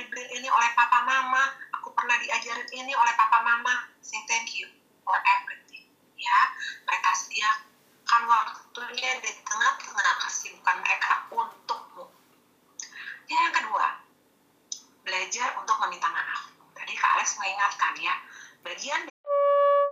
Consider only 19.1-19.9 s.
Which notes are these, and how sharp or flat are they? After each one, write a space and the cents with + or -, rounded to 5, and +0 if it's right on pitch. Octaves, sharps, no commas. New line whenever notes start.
C#5 +45